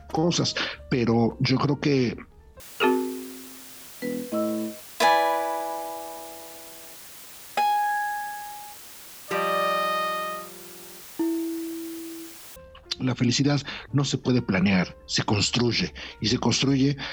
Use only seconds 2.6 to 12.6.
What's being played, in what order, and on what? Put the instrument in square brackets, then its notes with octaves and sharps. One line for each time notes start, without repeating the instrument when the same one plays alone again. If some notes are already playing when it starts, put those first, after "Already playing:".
[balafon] C4 F#4 G#4 A#4
[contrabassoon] E1 [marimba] B4
[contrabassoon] A2 [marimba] D#5 E6
[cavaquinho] E4 B4 D5 G#5
[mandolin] G#5
[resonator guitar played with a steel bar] F3 G3 D5 [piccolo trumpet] D#5
[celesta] E4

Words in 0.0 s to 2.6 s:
cosas, pero yo creo que